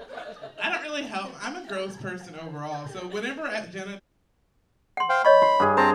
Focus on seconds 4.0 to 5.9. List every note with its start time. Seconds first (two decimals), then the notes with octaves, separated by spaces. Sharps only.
4.97 F#5 C6
5.09 C5 F5 G5
5.25 C#5 D#5 B5 C#6
5.42 C6
5.60 G2 G#4
5.77 C4 C5 A5 A#5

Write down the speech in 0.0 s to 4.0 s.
I don't really help. I'm a gross person overall, so whenever Gena